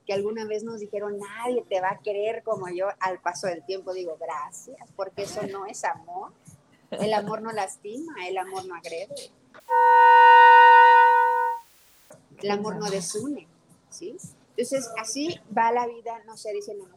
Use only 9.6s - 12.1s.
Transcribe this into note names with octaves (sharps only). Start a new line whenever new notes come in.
B4 A#5